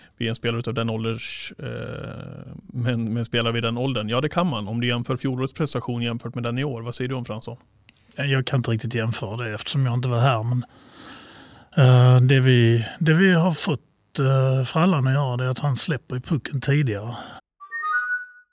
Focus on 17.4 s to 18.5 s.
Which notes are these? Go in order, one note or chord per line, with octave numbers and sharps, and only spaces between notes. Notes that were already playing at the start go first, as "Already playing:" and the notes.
D6
A#6
D#6
F#6